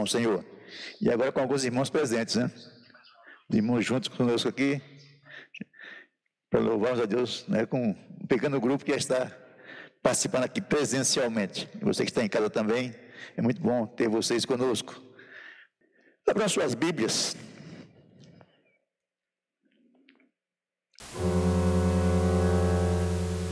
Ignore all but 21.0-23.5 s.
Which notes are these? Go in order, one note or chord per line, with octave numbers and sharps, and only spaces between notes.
F2 F#3